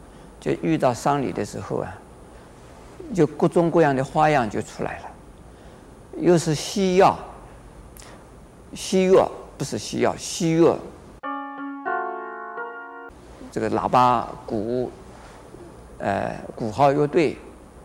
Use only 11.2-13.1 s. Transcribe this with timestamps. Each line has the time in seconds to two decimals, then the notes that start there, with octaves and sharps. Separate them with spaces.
11.23 C#4 C#5 D5
11.58 C#4
11.85 A3 F4 F#4
12.57 A#4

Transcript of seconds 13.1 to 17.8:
这个喇叭、鼓、呃鼓号乐队，